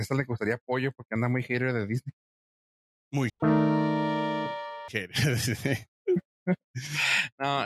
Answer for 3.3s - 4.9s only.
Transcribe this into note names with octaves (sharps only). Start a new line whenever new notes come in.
D#3 A3 A#4 D5